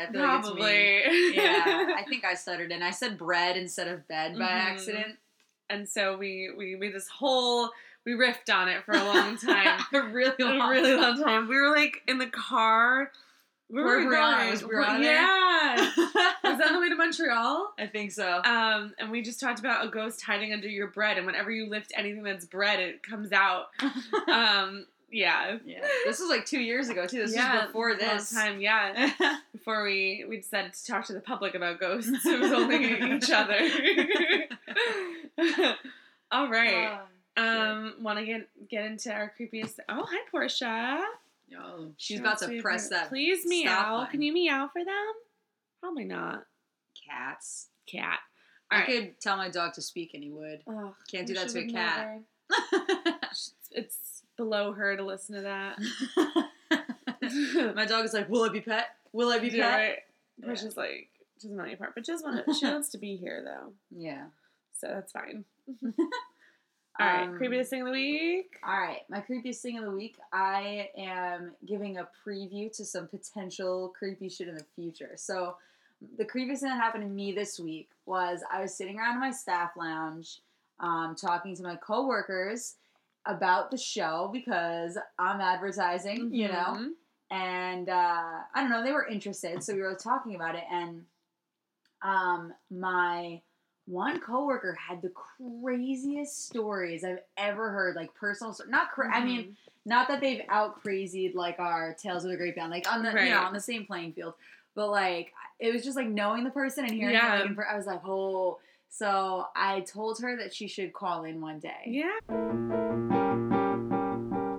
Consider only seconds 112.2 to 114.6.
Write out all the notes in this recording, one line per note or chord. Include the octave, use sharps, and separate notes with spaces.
A3 E4 A#4
A#2
A3 E4 A#4
A#2
G3 C#4 G4 A#4
A#2
G3 C#4 G4 A#4
A#2
G3 C#4 G4 A#4
A#2
G3 C#4 G4 A#4